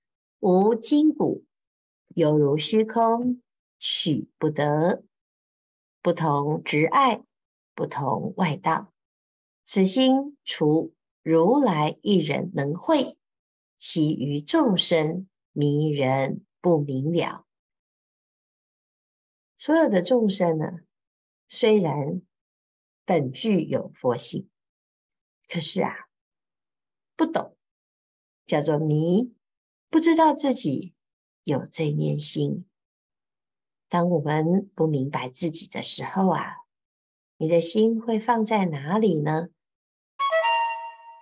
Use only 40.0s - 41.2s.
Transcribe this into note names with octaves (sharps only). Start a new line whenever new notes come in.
C#6
E5
A#5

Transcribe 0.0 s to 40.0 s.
无筋骨，犹如虚空，取不得。不同执爱，不同外道。此心除如来一人能会，其余众生迷人不明了。所有的众生呢，虽然本具有佛性，可是啊，不懂，叫做迷，不知道自己有这念心。当我们不明白自己的时候啊，你的心会放在哪里呢？